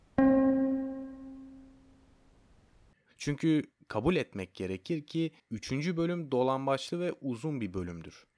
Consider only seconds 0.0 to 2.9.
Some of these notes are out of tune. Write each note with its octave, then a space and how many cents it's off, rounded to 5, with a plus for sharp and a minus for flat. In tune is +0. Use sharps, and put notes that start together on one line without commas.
C4 +35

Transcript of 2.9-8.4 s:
Çünkü kabul etmek gerekir ki üçüncü bölüm dolambaçlı ve uzun bir bölümdür.